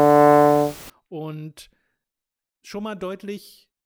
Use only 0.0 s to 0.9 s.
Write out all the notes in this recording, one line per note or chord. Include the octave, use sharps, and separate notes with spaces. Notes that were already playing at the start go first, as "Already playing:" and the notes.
Already playing: D3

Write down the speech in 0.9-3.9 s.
und schon mal deutlich